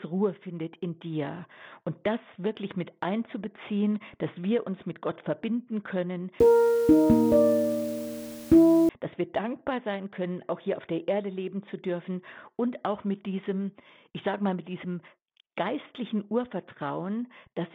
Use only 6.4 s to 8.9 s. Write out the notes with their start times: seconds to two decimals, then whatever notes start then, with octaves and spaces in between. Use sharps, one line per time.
6.41 A#4
6.89 D#4
7.10 A#3
7.32 D5
8.52 E4